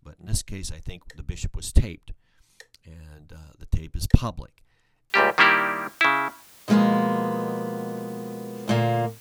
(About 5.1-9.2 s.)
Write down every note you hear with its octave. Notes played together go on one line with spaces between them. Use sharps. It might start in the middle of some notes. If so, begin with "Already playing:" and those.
C#2 A#2 G3 G4
D#3 G3 A#3 E4 G4 D5
C#3 E4
B2 F3 G#3 A#3 B3
D2 A#2 A#3